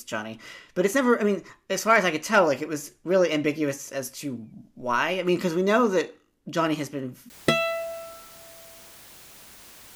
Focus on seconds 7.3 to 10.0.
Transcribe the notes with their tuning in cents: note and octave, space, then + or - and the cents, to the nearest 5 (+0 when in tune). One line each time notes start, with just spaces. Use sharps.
E5 +15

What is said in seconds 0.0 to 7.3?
Johnny. But it's never, I mean, as far as I could tell, like, it was really ambiguous as to why. I mean, because we know that Johnny has been,